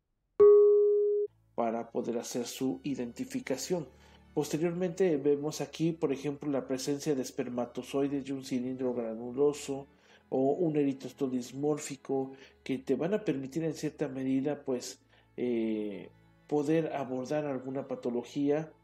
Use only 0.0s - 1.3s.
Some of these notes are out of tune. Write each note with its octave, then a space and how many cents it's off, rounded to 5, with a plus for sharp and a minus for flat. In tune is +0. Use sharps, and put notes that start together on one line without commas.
G#4 -10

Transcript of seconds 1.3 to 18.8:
Para poder hacer su identificación. Posteriormente vemos aquí, por ejemplo, la presencia de espermatozoides y un cilindro granuloso, o un eritrocito dismórfico que te van a permitir en cierta medida pues eh, poder abordar alguna patología